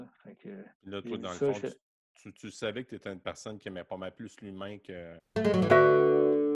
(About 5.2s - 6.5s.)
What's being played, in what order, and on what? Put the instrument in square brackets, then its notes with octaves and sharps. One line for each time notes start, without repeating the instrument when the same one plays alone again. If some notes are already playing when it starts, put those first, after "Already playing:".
[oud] A3
G#3
F#3
E3
[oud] D3 [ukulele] F#4 B4 E5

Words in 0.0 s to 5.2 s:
Là. Fait que, là, toi, dans le fond, tu, savais que tu étais une personne qui aimait pas mal plus l'humain que.